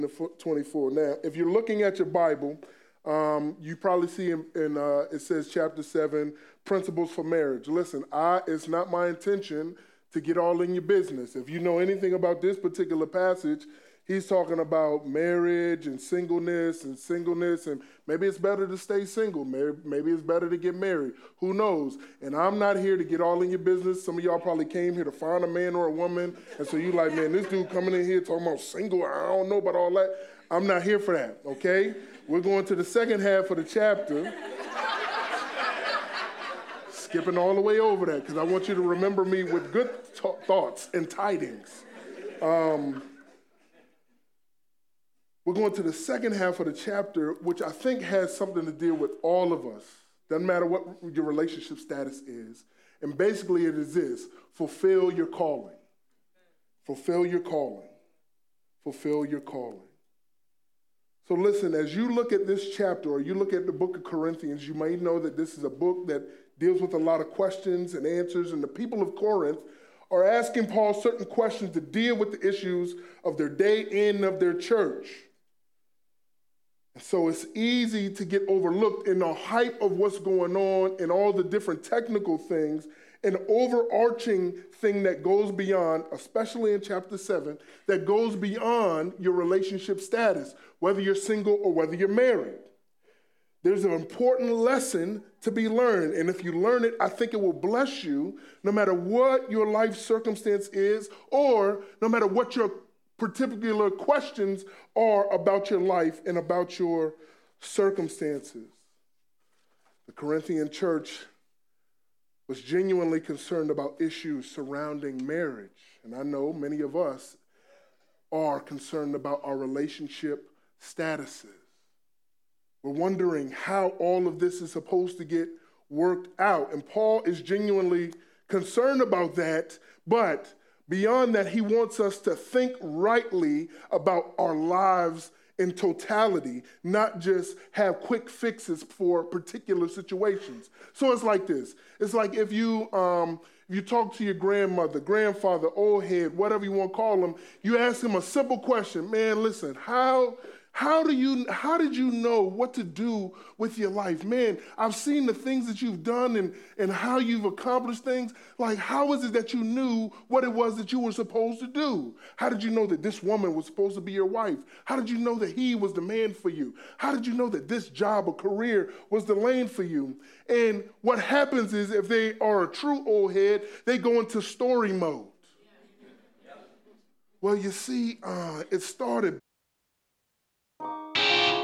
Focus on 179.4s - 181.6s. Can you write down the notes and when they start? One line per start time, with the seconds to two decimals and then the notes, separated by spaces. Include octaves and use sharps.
180.80 D#4 C#6 D6
181.16 C#4 E4 G4 G#4
181.29 F4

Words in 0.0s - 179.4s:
to 24. Now, if you're looking at your Bible, um, you probably see in, in uh, it says chapter 7, principles for marriage. Listen, I it's not my intention to get all in your business. If you know anything about this particular passage, he's talking about marriage and singleness and singleness and maybe it's better to stay single. Maybe it's better to get married. Who knows? And i'm not here to get all in your business. Some of y'all probably came here to find a man or a woman and so you like man this dude coming in here talking about single i don't know about all that. I'm not here for that okay? We're going to the second half of the chapter. Skipping all the way over that because i want you to remember me with good t- thoughts and tidings. Um, we're going to the second half of the chapter, which I think has something to deal with all of us. Doesn't matter what your relationship status is. And basically, it is this fulfill your calling. Fulfill your calling. Fulfill your calling. So, listen, as you look at this chapter or you look at the book of Corinthians, you may know that this is a book that deals with a lot of questions and answers. And the people of Corinth are asking Paul certain questions to deal with the issues of their day and of their church. So it's easy to get overlooked in the hype of what's going on and all the different technical things. An overarching thing that goes beyond, especially in chapter 7, that goes beyond your relationship status, whether you're single or whether you're married. There's an important lesson to be learned. And if you learn it, I think it will bless you no matter what your life circumstance is or no matter what your particular questions are about your life and about your circumstances. The Corinthian church was genuinely concerned about issues surrounding marriage. And I know many of us are concerned about our relationship statuses. We're wondering how all of this is supposed to get worked out. And Paul is genuinely concerned about that, but Beyond that, he wants us to think rightly about our lives in totality, not just have quick fixes for particular situations. So it's like this. It's like if you um, if you talk to your grandmother, grandfather, old head, whatever you want to call them, you ask them a simple question. Man, listen, how how do you how did you know what to do with your life? Man, I've seen the things that you've done and, and how you've accomplished things. Like, how is it that you knew what it was that you were supposed to do? How did you know that this woman was supposed to be your wife? How did you know that he was the man for you? How did you know that this job or career was the lane for you? And what happens is if they are a true old head, they go into story mode. Well, you see, uh, it started